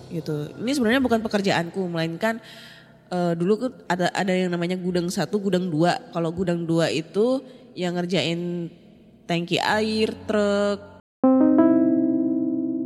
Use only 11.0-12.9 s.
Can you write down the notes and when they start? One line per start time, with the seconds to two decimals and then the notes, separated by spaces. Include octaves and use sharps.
11.24 C4
11.41 D#4
11.58 E4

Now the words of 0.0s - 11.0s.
gitu. Ini sebenarnya bukan pekerjaanku melainkan eh, dulu kan ada ada yang namanya gudang satu, gudang dua. Kalau gudang dua itu yang ngerjain tangki air, truk,